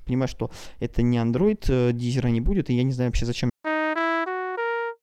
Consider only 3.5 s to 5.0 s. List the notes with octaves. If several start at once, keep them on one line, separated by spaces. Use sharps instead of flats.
D#4
E4
F#4
A#4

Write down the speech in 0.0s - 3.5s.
понимаю, что это не Android, э, дизера не будет, и я не знаю вообще, зачем